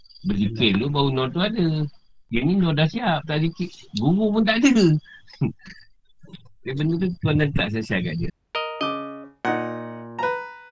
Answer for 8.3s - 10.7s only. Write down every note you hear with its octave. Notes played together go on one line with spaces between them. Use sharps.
A#4 D#5
C#3 D#5 D6
A#2 D#4 F#5
B4 A#5